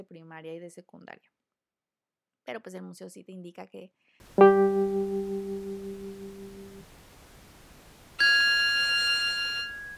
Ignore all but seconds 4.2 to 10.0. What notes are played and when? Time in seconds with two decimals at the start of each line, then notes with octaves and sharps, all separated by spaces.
4.38 G3 G4
8.20 F6 G#6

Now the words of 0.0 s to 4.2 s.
de primaria y de secundaria. Pero pues el museo sí te indica que,